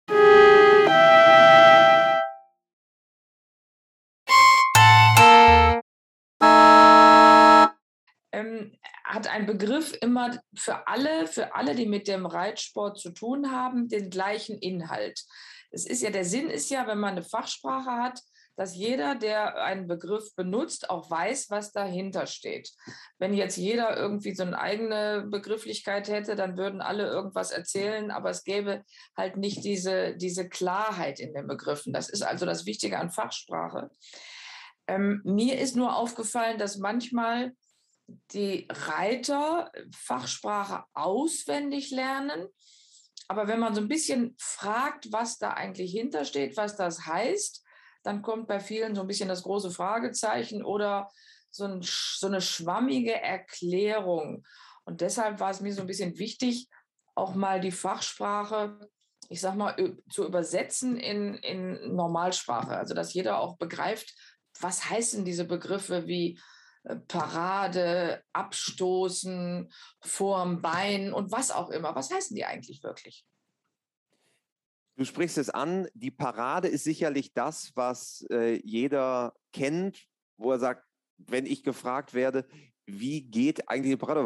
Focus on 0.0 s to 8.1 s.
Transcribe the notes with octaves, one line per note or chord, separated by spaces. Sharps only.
G4 G#4
E5 G5
C6 C#6
A2 A4 F#5 C6
A#3 A4
D#2
A3 D#4 G#5 E6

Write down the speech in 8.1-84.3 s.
ähm, hat ein Begriff immer für alle, für alle, die mit dem Reitsport zu tun haben, den gleichen Inhalt. Es ist ja, der Sinn ist ja, wenn man eine Fachsprache hat, dass jeder, der einen Begriff benutzt, auch weiß, was dahinter steht. Wenn jetzt jeder irgendwie so eine eigene Begrifflichkeit hätte, dann würden alle irgendwas erzählen, aber es gäbe halt nicht diese, diese Klarheit in den Begriffen. Das ist also das Wichtige an Fachsprache. Ähm, mir ist nur aufgefallen, dass manchmal die Reiter Fachsprache auswendig lernen. Aber wenn man so ein bisschen fragt, was da eigentlich hintersteht, was das heißt, dann kommt bei vielen so ein bisschen das große Fragezeichen oder so, ein, so eine schwammige Erklärung. Und deshalb war es mir so ein bisschen wichtig, auch mal die Fachsprache, ich sag mal, zu übersetzen in, in Normalsprache. Also, dass jeder auch begreift, was heißen diese Begriffe wie äh, Parade, Abstoßen, vorm Bein und was auch immer. Was heißen die eigentlich wirklich? Du sprichst es an, die Parade ist sicherlich das, was äh, jeder kennt, wo er sagt, wenn ich gefragt werde, wie geht eigentlich eine Parade?